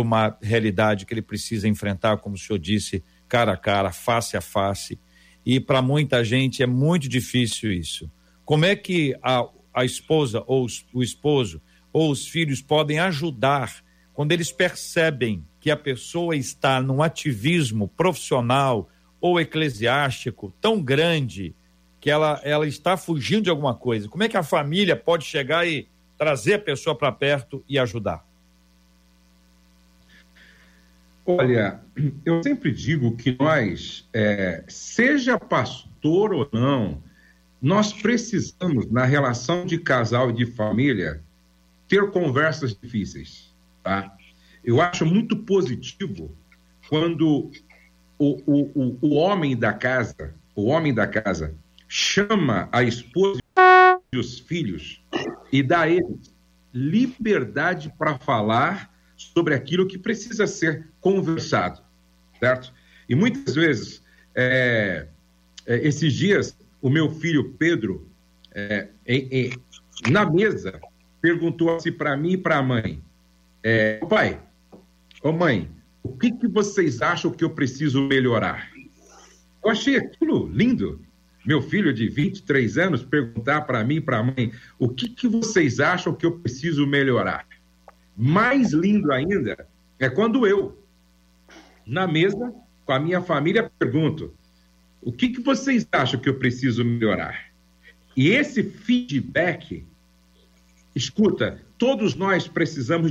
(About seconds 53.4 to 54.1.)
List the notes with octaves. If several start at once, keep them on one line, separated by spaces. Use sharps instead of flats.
F#4